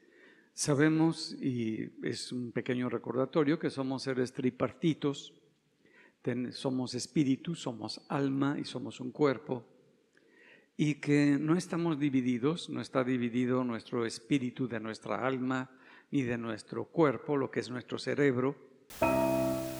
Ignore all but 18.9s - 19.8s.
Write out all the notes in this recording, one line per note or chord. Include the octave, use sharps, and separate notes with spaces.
C2 E5 A#5 D#7